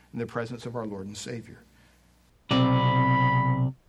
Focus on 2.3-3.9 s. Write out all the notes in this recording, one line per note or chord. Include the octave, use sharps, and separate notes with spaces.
B1 C3 C4 D5 B5